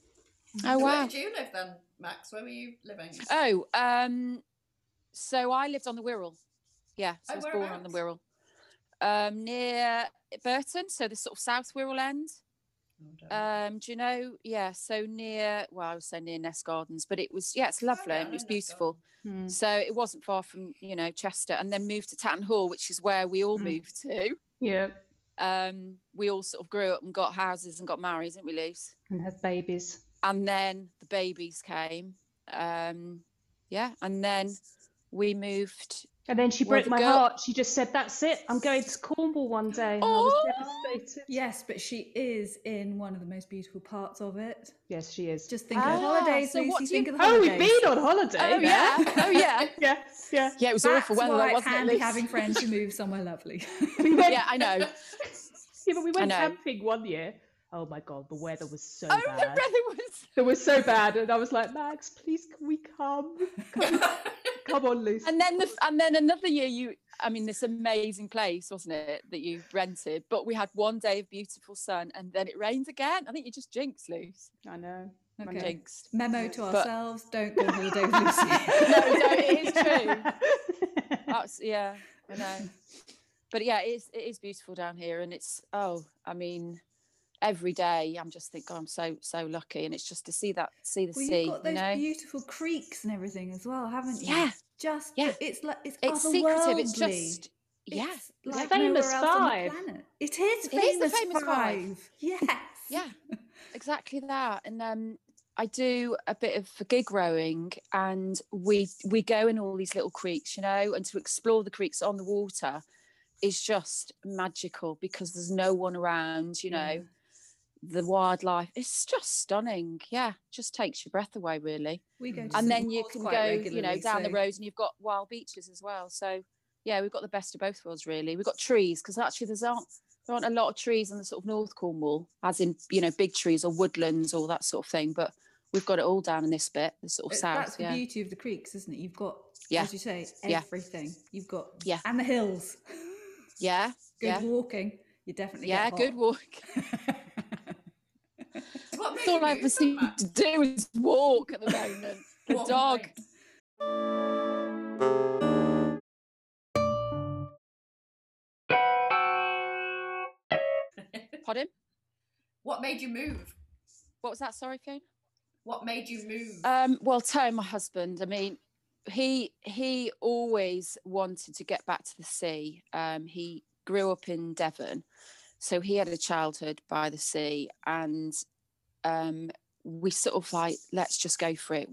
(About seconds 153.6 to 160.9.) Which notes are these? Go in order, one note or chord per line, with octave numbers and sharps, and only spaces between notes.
A3 C#4 E4 D5
C3 G#4
D#2 D4
F#2 B2 A3 D5
A#1
G1 C#3 D4
B4 C5 E5 F#5 B5
F#4 C5 G5 A5 E6
C#5 D#5 E5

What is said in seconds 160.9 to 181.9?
pardon What made you move? what was that sorry Fiona? What made you move? Um, well, Tone, my husband, I mean, he he always wanted to get back to the sea. Um, he grew up in Devon, so he had a childhood by the sea, and um, we sort of like let's just go for it.